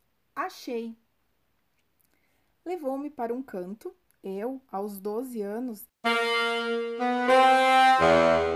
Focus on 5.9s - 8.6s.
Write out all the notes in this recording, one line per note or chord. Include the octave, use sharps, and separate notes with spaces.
A#3
B3
C4
E2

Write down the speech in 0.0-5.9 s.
Achei! Levou-me para um canto. Eu, aos doze anos,